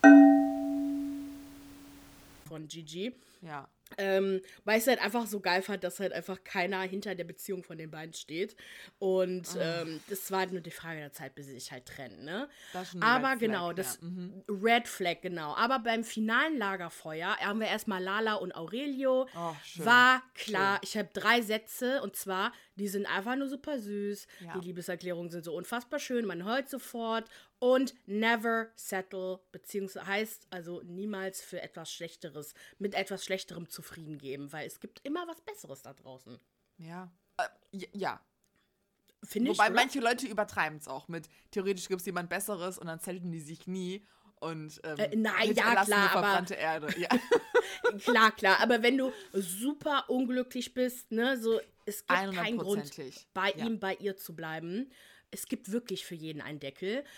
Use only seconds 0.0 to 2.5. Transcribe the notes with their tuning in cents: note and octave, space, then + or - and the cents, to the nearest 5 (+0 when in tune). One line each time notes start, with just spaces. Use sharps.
C#4 +30 E5 +0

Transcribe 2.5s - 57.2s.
von Gigi. Ja. Ähm, weil ich es halt einfach so geil fand, dass halt einfach keiner hinter der Beziehung von den beiden steht. Und oh. ähm, das war halt nur die Frage der Zeit, bis sie sich halt trennen, ne? Aber Red genau, Flag, das ja. mhm. Red Flag, genau. Aber beim finalen Lagerfeuer haben wir erstmal Lala und Aurelio. Oh, war klar, schön. ich habe drei Sätze und zwar, die sind einfach nur super süß. Ja. Die Liebeserklärungen sind so unfassbar schön, man heult sofort. Und never settle, beziehungsweise heißt also niemals für etwas Schlechteres, mit etwas Schlechterem zufrieden geben, weil es gibt immer was Besseres da draußen. Ja. Äh, ja. Finde ich. Wobei oder? manche Leute übertreiben es auch mit, theoretisch gibt es jemand Besseres und dann zelten die sich nie. und ähm, äh, nein, ja klar, verbrannte aber, Erde. Ja. klar, klar, aber wenn du super unglücklich bist, ne, so es gibt keinen Grund, bei ja. ihm, bei ihr zu bleiben es gibt wirklich für jeden einen Deckel.